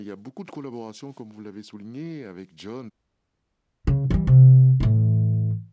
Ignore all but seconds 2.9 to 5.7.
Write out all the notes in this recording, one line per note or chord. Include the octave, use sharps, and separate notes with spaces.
C#3
E3 G3
C3
A2 E3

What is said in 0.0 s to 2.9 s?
Il y a beaucoup de collaborations, comme vous l'avez souligné, avec John.